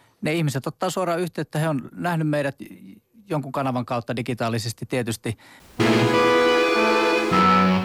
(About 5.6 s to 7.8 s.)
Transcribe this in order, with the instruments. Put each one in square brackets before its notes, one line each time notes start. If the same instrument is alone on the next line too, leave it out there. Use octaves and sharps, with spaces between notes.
[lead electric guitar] A#2 A3 [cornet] B3 [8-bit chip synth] E4 F4 G#4
[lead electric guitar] B4 [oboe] D6
[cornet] A3
[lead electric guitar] F#2 [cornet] B3 [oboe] E6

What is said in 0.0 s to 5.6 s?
Ne ihmiset ottaa suoraan yhteyttä, he on nähnyt meidät jonkun kanavan kautta digitaalisesti tietysti.